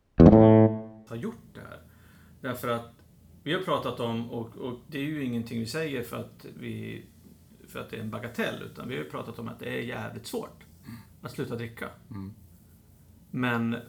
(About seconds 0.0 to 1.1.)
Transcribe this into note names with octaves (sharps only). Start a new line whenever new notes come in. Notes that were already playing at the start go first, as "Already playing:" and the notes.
E2
G#2
A2